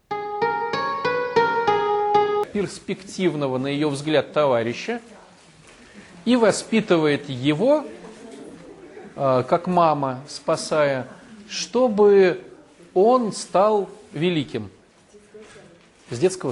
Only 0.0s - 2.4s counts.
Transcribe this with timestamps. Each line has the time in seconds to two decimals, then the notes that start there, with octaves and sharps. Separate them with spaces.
0.11 G#4
0.42 A#4
0.73 C#5
1.05 B4
1.36 A#4
1.67 G#4
2.14 G#4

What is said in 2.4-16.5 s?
перспективного, на ее взгляд, товарища и воспитывает его, э, как мама, спасая, чтобы он стал великим. С детского